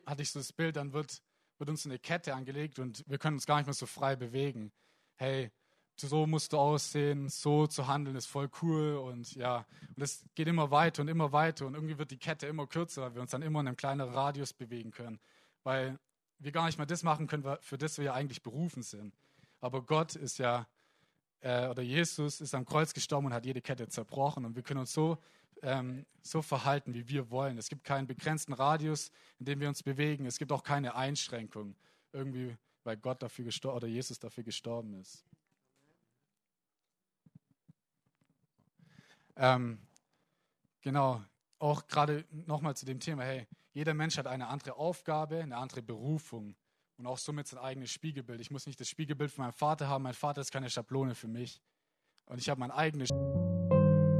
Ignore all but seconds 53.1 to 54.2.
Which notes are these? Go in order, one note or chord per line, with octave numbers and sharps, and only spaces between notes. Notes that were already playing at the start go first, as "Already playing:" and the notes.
Already playing: F2 C#3 C#5
G2 F3
G2 D#3 G3 C5